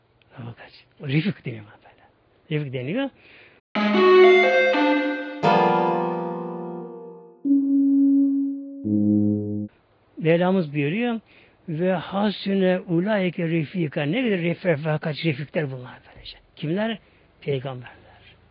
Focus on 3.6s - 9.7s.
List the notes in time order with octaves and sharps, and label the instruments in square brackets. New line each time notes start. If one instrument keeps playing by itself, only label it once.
[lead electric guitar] G#3
F#4
F5
C5
D4
[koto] F3 G3 A#3 B3 F4
[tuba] C#4
G#2